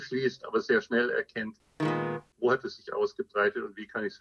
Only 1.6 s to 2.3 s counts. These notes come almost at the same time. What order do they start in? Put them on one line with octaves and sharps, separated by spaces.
D#3 G#3 A#2 B3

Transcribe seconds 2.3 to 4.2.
wo hat es sich ausgebreitet und wie kann ich es